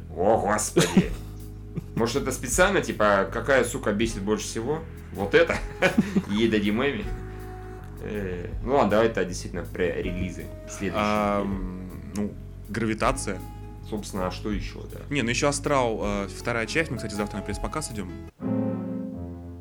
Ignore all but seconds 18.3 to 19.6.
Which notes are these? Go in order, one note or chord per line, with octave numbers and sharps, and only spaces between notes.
E2 A2 F#3 G#3 A3 C4
F2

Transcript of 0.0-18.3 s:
О, господи. Может, это специально, типа, какая сука бесит больше всего? Вот это? Ей дадим Эми. Э, Ну ладно, давай это действительно про релизы следующие. Ну, гравитация. Собственно, а что еще, да? Не, ну еще Астрал, э, вторая часть. Мы, кстати, завтра на пресс-показ идем.